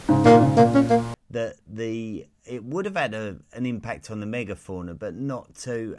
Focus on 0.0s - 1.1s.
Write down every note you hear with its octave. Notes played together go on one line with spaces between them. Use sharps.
G#2 C#3
A#2 D#3 A#3
G#2 C#3
A#2 A#3
C#4
A#3